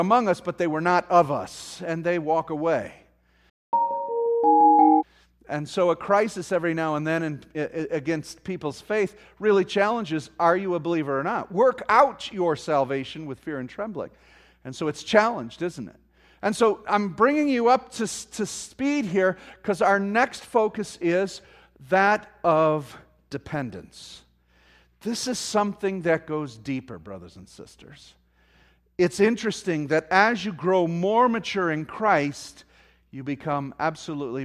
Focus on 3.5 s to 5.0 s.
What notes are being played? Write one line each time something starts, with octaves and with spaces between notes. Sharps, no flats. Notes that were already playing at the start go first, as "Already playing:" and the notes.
C#5 A#5
C#5
A#4
A#4
D#4 G#5
D#4 G#5
D#4 G5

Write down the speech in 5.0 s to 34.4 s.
And so, a crisis every now and then in, in, against people's faith really challenges are you a believer or not? Work out your salvation with fear and trembling. And so, it's challenged, isn't it? And so, I'm bringing you up to, to speed here because our next focus is that of dependence. This is something that goes deeper, brothers and sisters. It's interesting that as you grow more mature in Christ, you become absolutely